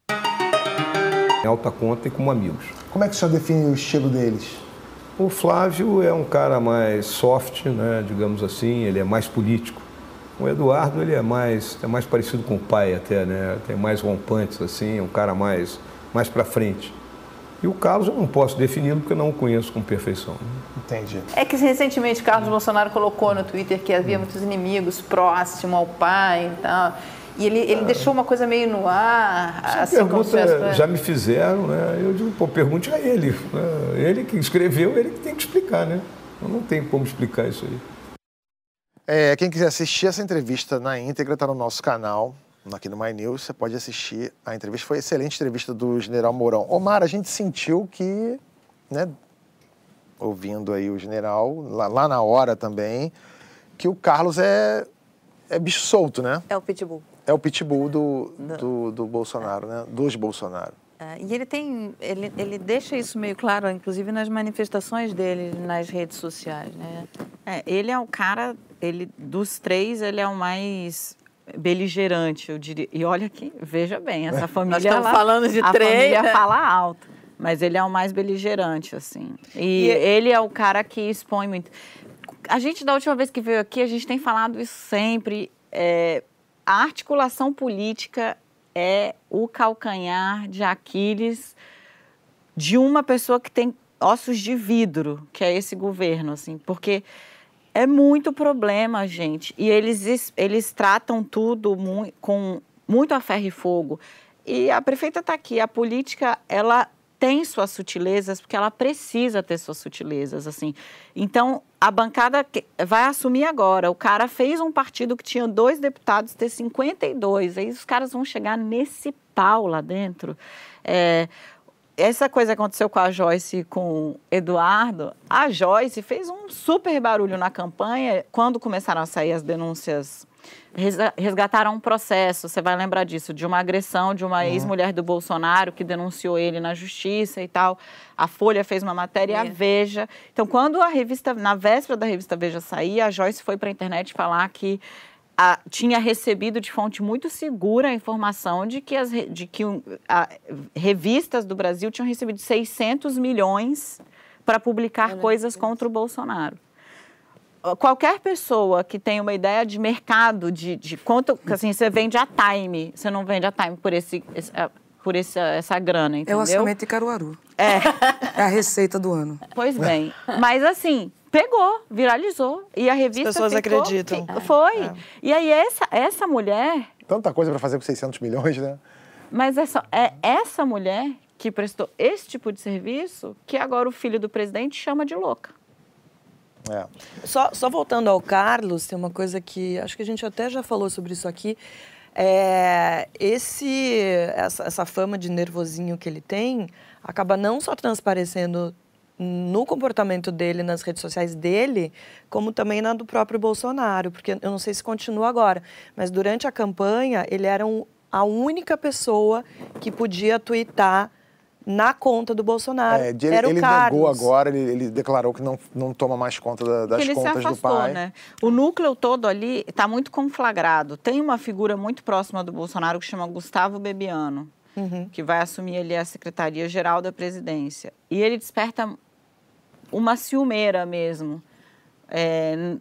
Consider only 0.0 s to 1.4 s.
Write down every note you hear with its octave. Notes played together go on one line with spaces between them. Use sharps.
G#3
A#5
F#4
D#5
G3
D#3
G3
G4
A#5